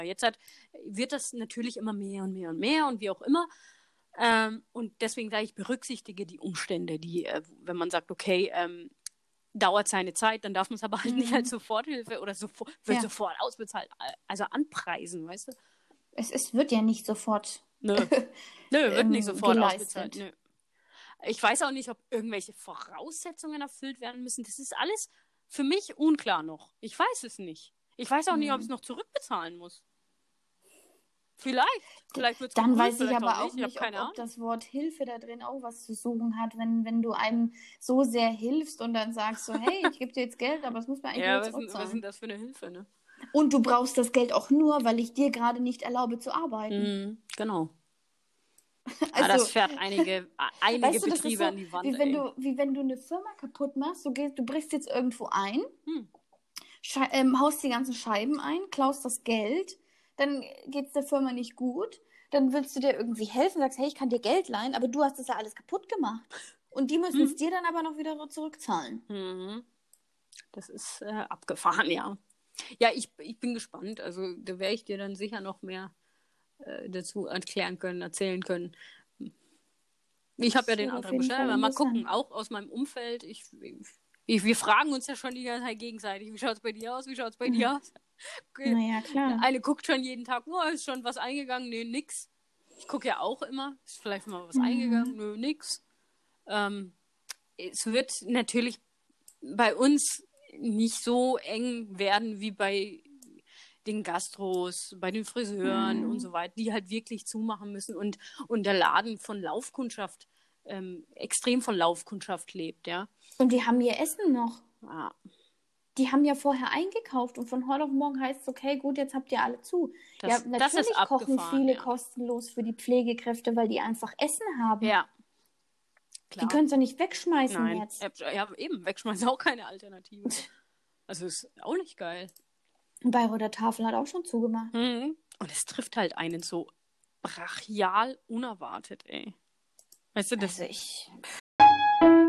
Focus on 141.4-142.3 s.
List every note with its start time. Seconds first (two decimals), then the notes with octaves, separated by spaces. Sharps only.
141.60 G#5
142.01 E4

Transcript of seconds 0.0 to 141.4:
Jetzt hat, wird das natürlich immer mehr und mehr und mehr und wie auch immer. Ähm, und deswegen sage ich, berücksichtige die Umstände, die, äh, wenn man sagt, okay, ähm, dauert seine Zeit, dann darf man es aber halt mhm. nicht als Soforthilfe oder sofort, wird ja. sofort ausbezahlt, also anpreisen, weißt du? Es, es wird ja nicht sofort. Nö, Nö wird nicht sofort geleistet. ausbezahlt. Nö. Ich weiß auch nicht, ob irgendwelche Voraussetzungen erfüllt werden müssen. Das ist alles für mich unklar noch. Ich weiß es nicht. Ich weiß auch mhm. nicht, ob ich es noch zurückbezahlen muss. Vielleicht. Vielleicht wird's Dann gut, weiß ich aber auch nicht, ob, ob, das Wort Hilfe da drin auch was zu suchen hat, wenn, wenn du einem so sehr hilfst und dann sagst so, hey, ich gebe dir jetzt Geld, aber es muss mir eigentlich ja, was, sind, was ist denn das für eine Hilfe, ne? Und du brauchst das Geld auch nur, weil ich dir gerade nicht erlaube zu arbeiten. Mhm, genau. Also, ah, das fährt einige, einige weißt du, Betriebe so, an die Wand. Wie wenn, du, wie wenn du eine Firma kaputt machst, du, gehst, du brichst jetzt irgendwo ein, hm. ähm, haust die ganzen Scheiben ein, klaust das Geld, dann geht es der Firma nicht gut, dann willst du dir irgendwie helfen, sagst, hey, ich kann dir Geld leihen, aber du hast das ja alles kaputt gemacht. Und die müssen es dir dann aber noch wieder zurückzahlen. Mhm. Das ist äh, abgefahren, ja. Ja, ich, ich bin gespannt. Also da werde ich dir dann sicher noch mehr äh, dazu erklären können, erzählen können. Ich habe ja den Antrag gestellt, mal gucken, auch aus meinem Umfeld. Ich, ich, wir fragen uns ja schon die ganze Zeit gegenseitig, wie schaut es bei dir aus, wie schaut es bei dir mhm. aus? Naja, klar. Eine guckt schon jeden Tag, oh, ist schon was eingegangen? Nee, nix. Ich gucke ja auch immer, ist vielleicht mal was mhm. eingegangen? Nö, nix. Ähm, es wird natürlich bei uns nicht so eng werden wie bei den Gastros, bei den Friseuren mhm. und so weiter, die halt wirklich zumachen müssen und, und der Laden von Laufkundschaft ähm, extrem von Laufkundschaft lebt, ja. Und die haben ihr Essen noch. Ja die haben ja vorher eingekauft und von heute auf morgen heißt es, okay, gut, jetzt habt ihr alle zu. Das, ja, natürlich kochen viele ja. kostenlos für die Pflegekräfte, weil die einfach Essen haben. Ja. Klar. Die können es ja nicht wegschmeißen Nein. jetzt. Ja, eben, wegschmeißen ist auch keine Alternative. also ist auch nicht geil. Bayreuther Tafel hat auch schon zugemacht. Mhm. Und es trifft halt einen so brachial unerwartet, ey. Weißt du, das, also ich,